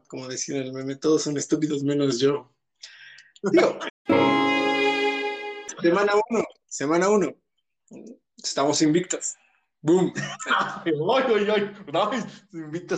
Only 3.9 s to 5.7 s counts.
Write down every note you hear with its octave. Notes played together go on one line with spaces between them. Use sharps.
C#4 E4 G#4 A#4 C5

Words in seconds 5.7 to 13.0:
semana uno, semana uno. Estamos invictos. ¡Boom! ¡Ay, ay, ay! Invicto